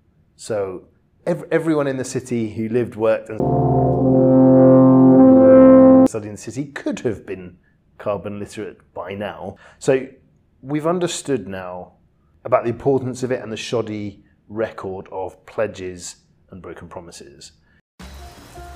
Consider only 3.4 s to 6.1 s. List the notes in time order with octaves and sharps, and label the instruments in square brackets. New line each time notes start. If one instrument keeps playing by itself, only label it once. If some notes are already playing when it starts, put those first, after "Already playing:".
Already playing: [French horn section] D2 C3 F3
C3 F3 C4 G4
A2 F3 C4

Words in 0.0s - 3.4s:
So ev- everyone in the city who lived, worked, and